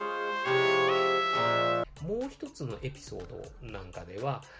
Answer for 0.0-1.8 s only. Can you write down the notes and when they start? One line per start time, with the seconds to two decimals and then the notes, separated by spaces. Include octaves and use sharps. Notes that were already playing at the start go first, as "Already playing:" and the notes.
Already playing: G#3 C#4 F4 G#4 C5
0.45 C3 F3 G#3 E4 C#5
0.89 E5
1.33 A#2 F3 G#3 C#4